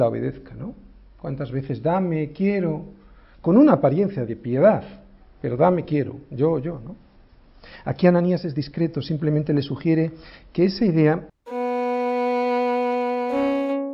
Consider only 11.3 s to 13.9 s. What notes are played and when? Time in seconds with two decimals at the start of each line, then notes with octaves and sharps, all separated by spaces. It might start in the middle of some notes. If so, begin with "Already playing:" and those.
11.50 B3
13.31 C#4